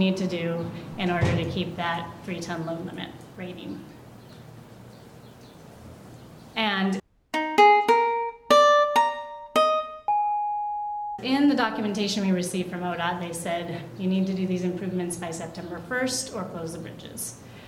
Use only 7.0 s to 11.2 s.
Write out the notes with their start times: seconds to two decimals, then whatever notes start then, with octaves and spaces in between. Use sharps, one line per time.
7.34 D#4
7.58 G#4
7.88 A#4
8.50 D5
8.96 A#5
9.56 D#5
10.08 G#5